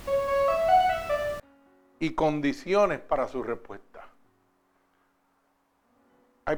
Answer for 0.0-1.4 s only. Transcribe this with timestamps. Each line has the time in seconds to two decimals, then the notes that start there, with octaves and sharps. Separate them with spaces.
0.07 C#5
0.28 C#5
0.48 E5
0.68 F#5
0.80 F#5
0.89 E5
1.09 D5